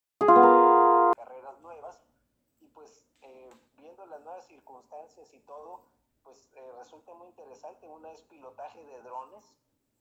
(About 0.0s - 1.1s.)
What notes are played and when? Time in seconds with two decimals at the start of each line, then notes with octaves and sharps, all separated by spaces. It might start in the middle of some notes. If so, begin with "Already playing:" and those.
0.21 G#4
0.28 F4
0.36 B3
0.43 A#4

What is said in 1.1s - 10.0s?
carreras nuevas y pues eh, viendo las nuevas circunstancias y todo, pues eh, resulta muy interesante. Una es pilotaje de drones